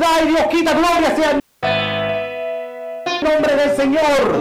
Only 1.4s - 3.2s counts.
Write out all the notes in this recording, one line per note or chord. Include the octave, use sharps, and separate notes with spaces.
G#1 B3 E5 A6
E5
F4